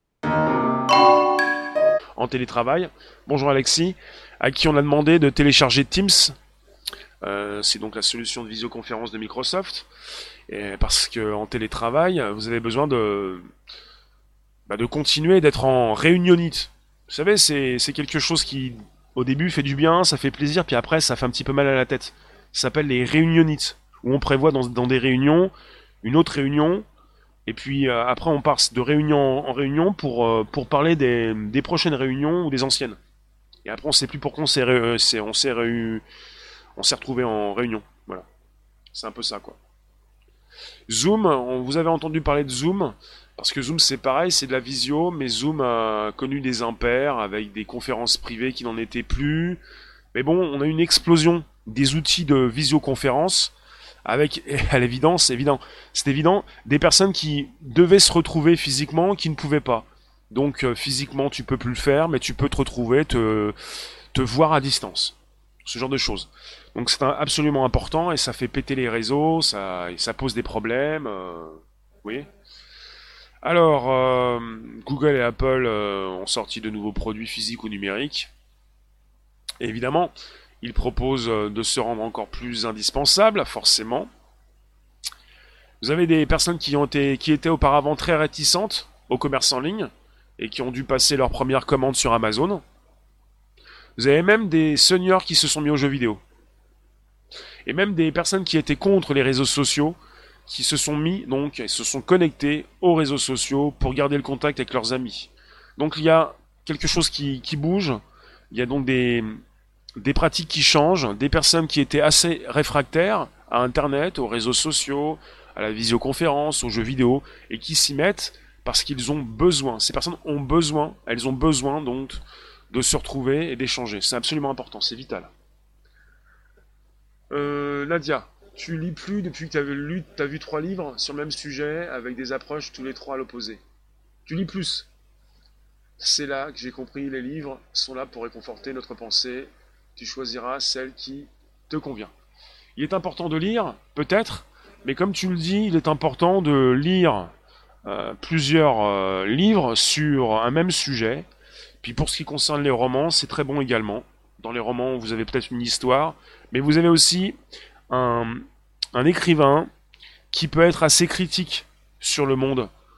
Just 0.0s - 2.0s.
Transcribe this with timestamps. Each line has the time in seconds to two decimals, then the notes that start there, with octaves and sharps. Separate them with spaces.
0.23 D#2
0.47 C3
0.89 D4 F#4 D5 G5 B5 C#6
1.39 G#6
1.75 D#5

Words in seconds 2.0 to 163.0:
en télétravail. Bonjour Alexis, à qui on a demandé de télécharger Teams. Euh, c'est donc la solution de visioconférence de Microsoft. Parce que en télétravail, vous avez besoin de, bah, de continuer d'être en réunionite. Vous savez, c'est quelque chose qui, au début, fait du bien, ça fait plaisir, puis après, ça fait un petit peu mal à la tête. Ça s'appelle les réunionites, où on prévoit dans des réunions une autre réunion, et puis euh, après, on passe de réunion en réunion pour, euh, pour parler des, prochaines réunions ou des anciennes. Et après, on sait plus pourquoi on s'est euh, on s'est on s'est retrouvé en réunion. Voilà. C'est un peu ça, quoi. Zoom, on, vous avez entendu parler de Zoom, parce que Zoom c'est pareil, c'est de la visio, mais Zoom a connu des impairs avec des conférences privées qui n'en étaient plus. Mais bon, on a une explosion des outils de visioconférence avec, à l'évidence, évident, c'est évident, des personnes qui devaient se retrouver physiquement, qui ne pouvaient pas. Donc euh, physiquement, tu peux plus le faire, mais tu peux te retrouver, te, voir à distance. Ce genre de choses. Donc c'est absolument important et ça fait péter les réseaux, ça, pose des problèmes. euh, vous Alors, euh, Google et Apple euh, ont sorti de nouveaux produits physiques ou numériques. Évidemment, ils proposent euh, de se rendre encore plus indispensable, forcément. Vous avez des personnes qui, ont été, qui étaient auparavant très réticentes au commerce en ligne et qui ont dû passer leur première commande sur Amazon. Vous avez même des seniors qui se sont mis aux jeux vidéo. Et même des personnes qui étaient contre les réseaux sociaux, qui se sont mis, donc, et se sont connectés aux réseaux sociaux pour garder le contact avec leurs amis. Donc il y a quelque chose qui bouge, il y a donc des, des pratiques qui changent, des personnes qui étaient assez réfractaires à Internet, aux réseaux sociaux, à la visioconférence, aux jeux vidéo, et qui s'y mettent parce qu'ils ont besoin. Ces personnes ont besoin, elles ont besoin donc de se retrouver et d'échanger. C'est absolument important, c'est vital. Euh, Nadia, tu lis plus depuis que tu as lu, t'as vu trois livres sur le même sujet avec des approches tous les trois à l'opposé. Tu lis plus. C'est là que j'ai compris, les livres sont là pour réconforter notre pensée. Tu choisiras celle qui te convient. Il est important de lire, peut-être, mais comme tu le dis, il est important de lire euh, plusieurs euh, livres sur un même sujet. Puis pour ce qui concerne les romans, c'est très bon également. Dans les romans, vous avez peut-être une histoire, mais vous avez aussi un, écrivain qui peut être assez critique sur le monde.